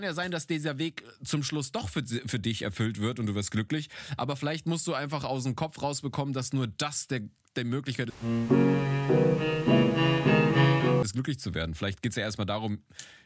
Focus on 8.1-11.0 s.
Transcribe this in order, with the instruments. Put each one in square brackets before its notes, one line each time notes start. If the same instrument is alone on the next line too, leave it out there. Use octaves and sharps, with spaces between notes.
[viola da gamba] A#2
[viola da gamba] C#3 [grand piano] F#3 A#3 C#4
[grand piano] D#3 F#3 B3
[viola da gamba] D#3
[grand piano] A#2 G#3 B3 E4 [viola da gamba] C#3 E3
[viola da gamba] C#3 E3
[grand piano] B2 G#3 D#4 G#4 [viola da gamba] D#3
[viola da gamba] C#3 E3
[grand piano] F#3 B3 F#4